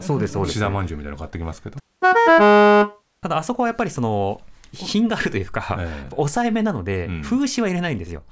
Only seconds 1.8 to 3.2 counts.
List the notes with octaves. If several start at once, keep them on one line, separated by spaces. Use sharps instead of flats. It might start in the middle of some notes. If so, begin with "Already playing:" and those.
F#4
A#4
E4
G#3